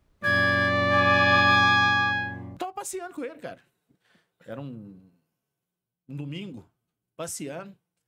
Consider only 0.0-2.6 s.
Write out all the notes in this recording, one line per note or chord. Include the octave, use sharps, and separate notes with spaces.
F#2 A#2 D5 G#6
G#5 D6